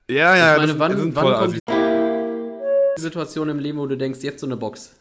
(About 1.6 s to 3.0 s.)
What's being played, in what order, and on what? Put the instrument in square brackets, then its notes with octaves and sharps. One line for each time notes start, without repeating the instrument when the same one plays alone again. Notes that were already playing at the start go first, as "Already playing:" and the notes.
[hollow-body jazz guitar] A#3 E4 G4
[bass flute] C#5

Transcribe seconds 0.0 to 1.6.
ja, ja, ich meine, das- wann, das wann kommt die.